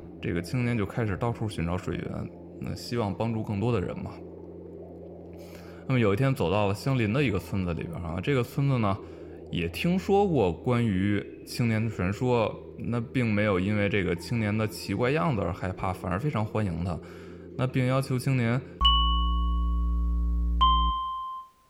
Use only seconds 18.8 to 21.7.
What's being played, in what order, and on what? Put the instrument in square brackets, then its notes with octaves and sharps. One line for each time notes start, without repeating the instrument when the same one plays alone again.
[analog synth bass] A#1 [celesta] C#6 F#7
[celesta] C6 G7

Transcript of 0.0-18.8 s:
这个青年就开始到处寻找水源，那希望帮助更多的人嘛。那么有一天走到了相邻的一个村子里边啊，这个村子呢。也听说过关于青年的传说，那并没有因为这个青年的奇怪样子而害怕，反而非常欢迎他，那并要求青年